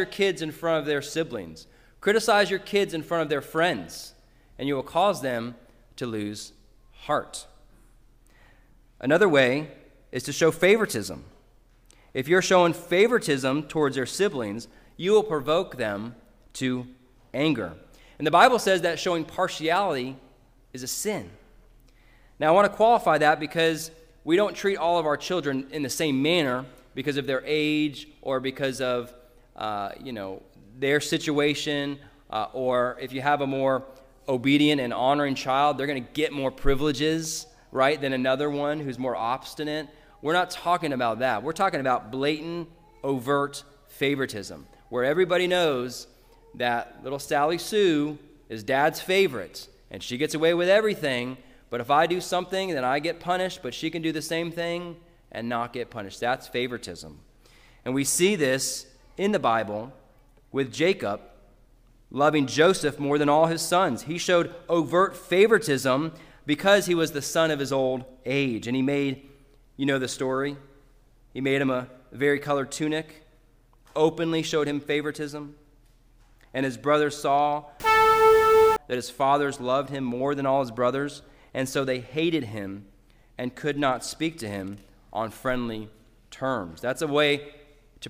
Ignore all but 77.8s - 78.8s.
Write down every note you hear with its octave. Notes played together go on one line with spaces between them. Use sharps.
A4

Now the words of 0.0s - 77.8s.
your kids in front of their siblings. Criticize your kids in front of their friends, and you will cause them to lose heart. Another way is to show favoritism. If you're showing favoritism towards your siblings, you will provoke them to anger. And the Bible says that showing partiality is a sin. Now, I want to qualify that because we don't treat all of our children in the same manner because of their age or because of, uh, you know, their situation, uh, or if you have a more obedient and honoring child, they're going to get more privileges, right, than another one who's more obstinate. We're not talking about that. We're talking about blatant, overt favoritism, where everybody knows that little Sally Sue is dad's favorite, and she gets away with everything. But if I do something, then I get punished, but she can do the same thing and not get punished. That's favoritism. And we see this in the Bible with Jacob loving Joseph more than all his sons. He showed overt favoritism because he was the son of his old age, and he made you know the story. He made him a very colored tunic, openly showed him favoritism. And his brothers saw